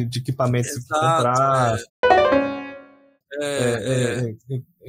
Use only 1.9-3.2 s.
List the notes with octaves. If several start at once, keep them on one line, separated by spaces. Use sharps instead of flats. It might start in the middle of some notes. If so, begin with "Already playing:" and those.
B4
F#4
D5
C5
C#4